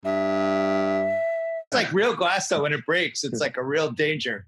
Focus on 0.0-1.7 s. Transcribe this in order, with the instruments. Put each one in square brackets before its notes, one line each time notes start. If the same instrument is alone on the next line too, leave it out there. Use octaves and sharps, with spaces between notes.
[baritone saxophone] G2 [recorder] E5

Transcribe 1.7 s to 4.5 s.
like real glass though. When it breaks, it's like a real danger.